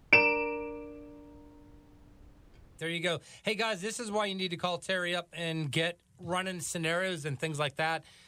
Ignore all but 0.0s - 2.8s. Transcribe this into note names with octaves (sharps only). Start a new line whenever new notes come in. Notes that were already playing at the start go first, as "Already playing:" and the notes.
D4 A#4 D7 E7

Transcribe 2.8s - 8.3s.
There you go. Hey, guys, this is why you need to call Terry up and get running scenarios and things like that.